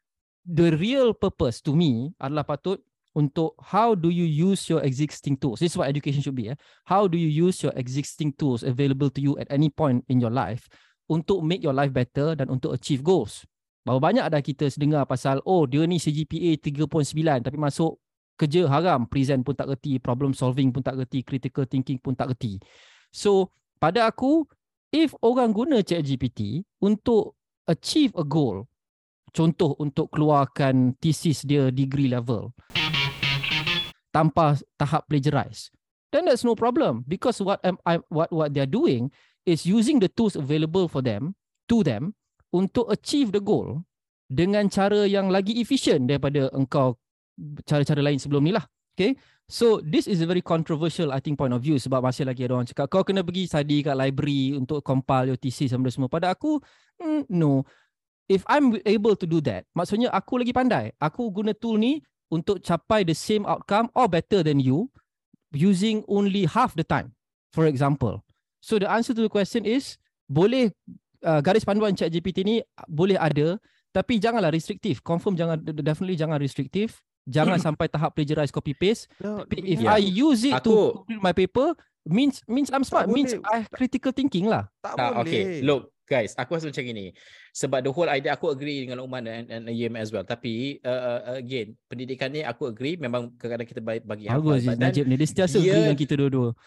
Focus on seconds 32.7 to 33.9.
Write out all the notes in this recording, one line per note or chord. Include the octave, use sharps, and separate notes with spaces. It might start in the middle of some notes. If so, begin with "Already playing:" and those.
F3
D#3
C#3
C#3
D#3
F3